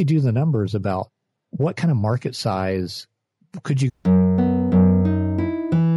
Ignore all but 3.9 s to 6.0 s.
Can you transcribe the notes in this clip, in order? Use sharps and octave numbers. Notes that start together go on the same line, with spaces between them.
F#2
B3
F#2
D#4
E4
E3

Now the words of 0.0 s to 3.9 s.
do the numbers about what kind of market size could you